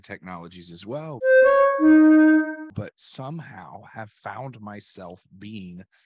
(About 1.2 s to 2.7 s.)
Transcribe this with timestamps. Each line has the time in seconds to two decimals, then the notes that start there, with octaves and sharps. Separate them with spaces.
1.21 C5
1.44 C#5
1.80 D#4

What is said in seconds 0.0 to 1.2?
technologies as well,